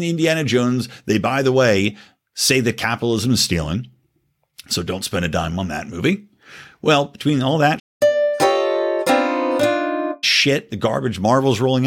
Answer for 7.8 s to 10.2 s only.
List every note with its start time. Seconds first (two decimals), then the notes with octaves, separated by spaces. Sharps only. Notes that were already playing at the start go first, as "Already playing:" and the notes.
8.02 D5
8.40 F4 G4 A4 A#4 C#5 D#5
9.06 B3 C4 D4 D#4 F4 C5
9.59 D4 D#4 F4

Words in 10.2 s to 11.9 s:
shit, the garbage Marvel's rolling